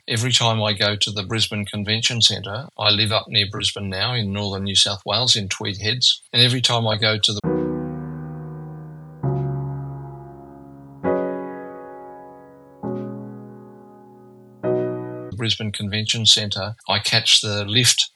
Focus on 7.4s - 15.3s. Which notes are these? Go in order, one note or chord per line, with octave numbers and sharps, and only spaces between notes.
D#2 D#3 F#3 B3
C#2 C#3 F#3
F#3 C#4 G#4 B4 D#5
B2 G#3 C#4
B2 F#3 D#4 B4 D#5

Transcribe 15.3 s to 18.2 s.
Brisbane Convention Centre, I catch the lift.